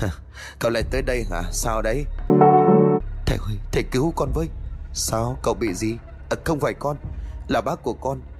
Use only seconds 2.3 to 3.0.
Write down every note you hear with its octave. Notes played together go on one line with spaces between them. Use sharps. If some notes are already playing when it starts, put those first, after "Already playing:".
Already playing: D3 F#3 A3
F#4 A4
D3 F#3 A3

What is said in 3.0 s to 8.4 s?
Thầy ơi thầy cứu con với. Sao? Cậu bị gì? À, Không phải con Là bác của con.